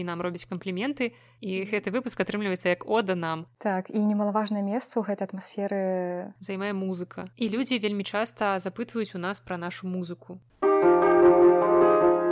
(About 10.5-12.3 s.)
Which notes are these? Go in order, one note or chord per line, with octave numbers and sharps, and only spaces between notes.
D#4 G4
F3
D#4 G4
F3
F3
G#3
D#4 G#4
F3